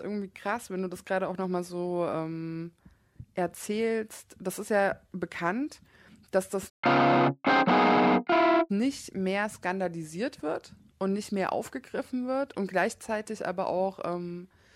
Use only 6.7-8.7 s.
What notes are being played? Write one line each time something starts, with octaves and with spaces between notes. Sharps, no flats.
C#3 B3 D#4 F4
C#4 D#4 G#4 C5 D#5 G5
F#3 A#3 B3 D#4 G#4
E4 F4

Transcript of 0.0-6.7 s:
es irgendwie krass, wenn du das gerade auch nochmal so ähm, erzählst. Das ist ja bekannt, dass das